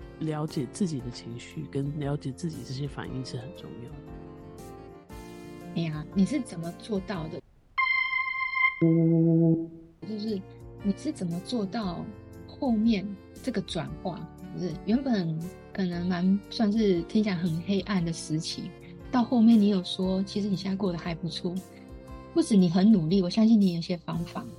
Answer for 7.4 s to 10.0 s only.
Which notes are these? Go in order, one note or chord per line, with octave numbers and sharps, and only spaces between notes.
C6
E3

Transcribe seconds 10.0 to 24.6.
就是你是怎么做到后面这个转化？就是原本可能蛮算是听起来很黑暗的时期，到后面你有说，其实你现在过得还不错，不止你很努力，我相信你有些方法。